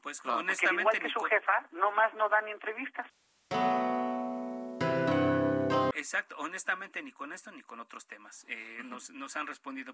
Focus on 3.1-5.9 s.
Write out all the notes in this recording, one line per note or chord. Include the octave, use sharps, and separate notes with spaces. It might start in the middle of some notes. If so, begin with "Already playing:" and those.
F#3 A3 B3
C3 E3 B4
G2 F#5
C4 D#4 C5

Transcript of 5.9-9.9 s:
Exacto, honestamente ni con esto ni con otros temas eh, nos, nos han respondido.